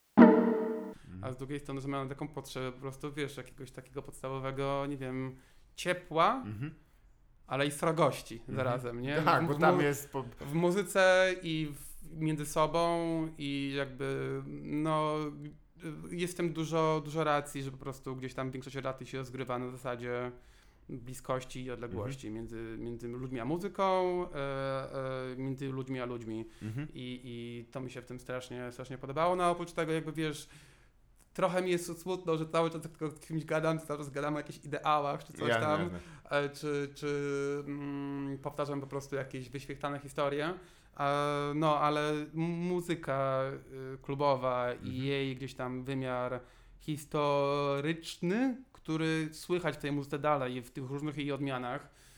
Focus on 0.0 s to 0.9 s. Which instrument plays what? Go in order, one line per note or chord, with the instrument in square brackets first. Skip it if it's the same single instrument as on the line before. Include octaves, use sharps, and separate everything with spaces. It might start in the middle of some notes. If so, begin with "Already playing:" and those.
[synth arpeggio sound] G3 A#3 D#4 A4